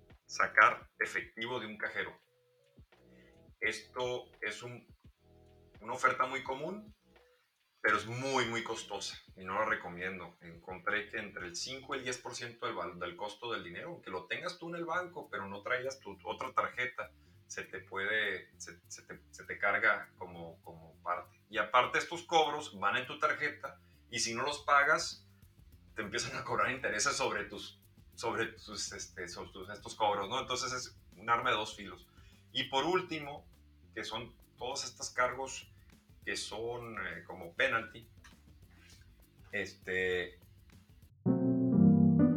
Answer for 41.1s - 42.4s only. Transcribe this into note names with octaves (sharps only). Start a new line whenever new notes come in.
B2 F#3 A3 C4
G2 E3 G3 A#3
B3 D4